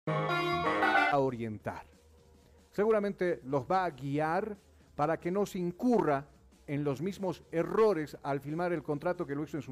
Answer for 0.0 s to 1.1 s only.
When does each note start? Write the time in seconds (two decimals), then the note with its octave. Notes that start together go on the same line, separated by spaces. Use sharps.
0.07 G#2 D#3 C#6
0.29 F4
0.52 E2
0.64 G#2 D#4 A#4
0.82 A3 F#4 G5 D#6 F#6
0.95 D4 F5